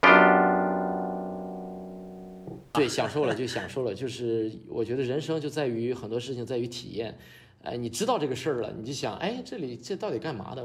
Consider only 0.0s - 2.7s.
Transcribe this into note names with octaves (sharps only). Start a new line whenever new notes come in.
F#2 B3 D4 F4 G4 G5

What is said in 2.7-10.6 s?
对，享受了就享受了，就是我觉得人生就在于很多事情在于体验。哎，你知道这个事儿了，你就想，哎，这里这到底干嘛的？